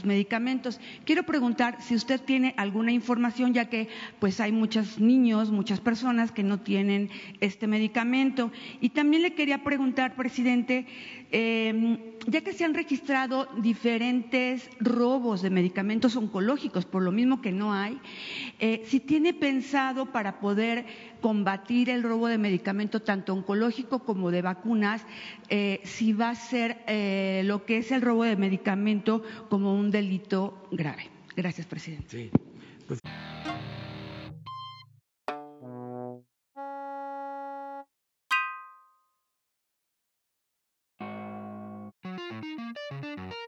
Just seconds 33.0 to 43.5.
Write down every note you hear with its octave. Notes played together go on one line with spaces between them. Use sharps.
D#2 G3
A2 C#3 D#4 F5 G5
C6
D3
B2
C#4
C6 D#6 G6 B6 D#7 F7
G#2 F#4
F#3
F4
A2
D#4
A#3
D5
C#3
D4
F#2
A#4